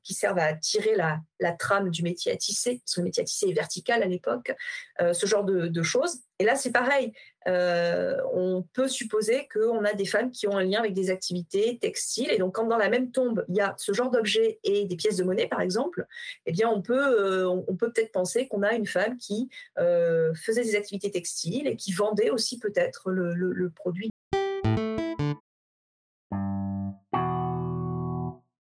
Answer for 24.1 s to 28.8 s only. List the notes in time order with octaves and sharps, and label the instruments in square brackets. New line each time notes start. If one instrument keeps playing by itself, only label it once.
[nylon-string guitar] G4
A2
A3
E4
D3
[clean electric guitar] G2
E2 B2 F#4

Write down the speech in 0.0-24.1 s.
qui servent à tirer la, la, trame du métier à tisser, parce que le métier à tisser est vertical à l'époque, ce genre de, de, choses. Et là, c'est pareil. On peut supposer qu'on a des femmes qui ont un lien avec des activités textiles. Et donc, quand dans la même tombe, il y a ce genre d'objets et des pièces de monnaie, par exemple, eh bien, on peut, peut peut-être penser qu'on a une femme qui euh, faisait des activités textiles et qui vendait aussi peut-être le, produit